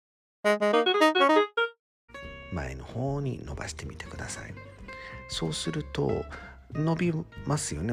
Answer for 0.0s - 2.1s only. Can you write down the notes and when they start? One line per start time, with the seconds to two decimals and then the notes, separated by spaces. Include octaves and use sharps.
0.45 G#3
0.61 G#3
0.73 A#3 D#4
0.86 F#4
0.94 G#4
1.01 D#4
1.15 F#4
1.21 C#4
1.29 D#4
1.36 G#4
1.58 A#4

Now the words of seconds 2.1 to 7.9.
前の方に伸ばしてみてください。そうすると伸びますよね。